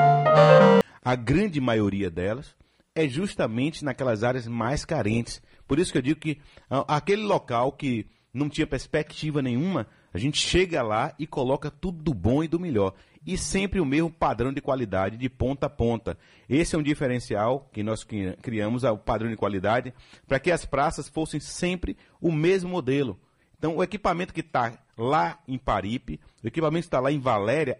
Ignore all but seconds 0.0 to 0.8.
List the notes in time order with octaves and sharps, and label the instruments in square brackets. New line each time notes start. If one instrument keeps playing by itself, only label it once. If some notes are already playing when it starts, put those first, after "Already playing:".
Already playing: [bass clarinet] D3 [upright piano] F5
[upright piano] D#5
[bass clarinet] D#3
[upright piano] D5
C5
[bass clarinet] G3 [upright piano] A#4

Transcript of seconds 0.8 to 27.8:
a grande maioria delas, é justamente naquelas áreas mais carentes. Por isso que eu digo que ah, aquele local que não tinha perspectiva nenhuma, a gente chega lá e coloca tudo do bom e do melhor. E sempre o mesmo padrão de qualidade, de ponta a ponta. Esse é um diferencial que nós cri- criamos, ah, o padrão de qualidade, para que as praças fossem sempre o mesmo modelo. Então, o equipamento que está lá em Paripe, o equipamento que está lá em Valéria,